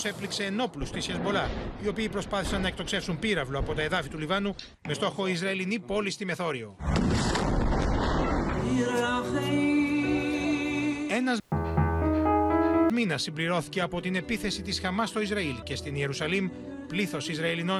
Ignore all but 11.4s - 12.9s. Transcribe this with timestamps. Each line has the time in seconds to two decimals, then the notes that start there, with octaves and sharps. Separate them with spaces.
11.52 E2
11.77 E2
12.01 D#4
12.25 G#4
12.50 E4
12.74 E4